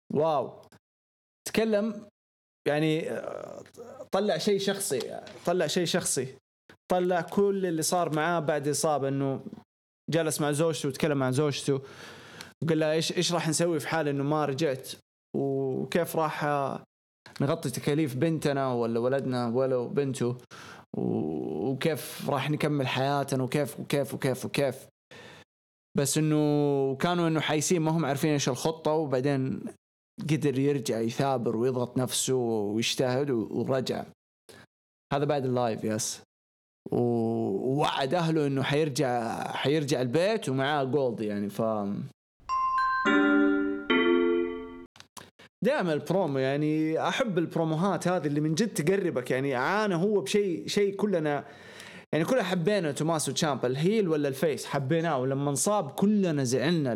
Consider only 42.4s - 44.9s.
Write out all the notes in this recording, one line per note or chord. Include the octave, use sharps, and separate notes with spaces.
C6
G6
A3 D4 G4 F6
C4 F4 A4